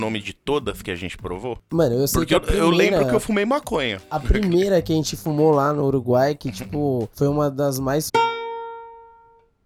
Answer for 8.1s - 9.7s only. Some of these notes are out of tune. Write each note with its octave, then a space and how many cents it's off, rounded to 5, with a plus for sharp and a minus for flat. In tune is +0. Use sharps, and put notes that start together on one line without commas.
A#4 -20